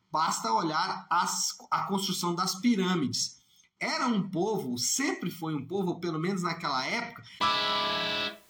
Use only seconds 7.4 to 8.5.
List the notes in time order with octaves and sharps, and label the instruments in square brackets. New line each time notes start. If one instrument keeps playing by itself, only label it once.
[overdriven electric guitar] G#3 E4 [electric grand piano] B5 D6 E6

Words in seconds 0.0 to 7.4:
Basta olhar as, a construção das pirâmides. Era um povo, sempre foi um povo, pelo menos naquela época,